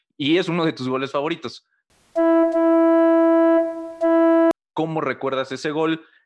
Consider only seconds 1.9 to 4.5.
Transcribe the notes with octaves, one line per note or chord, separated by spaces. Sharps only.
E4
E4
E4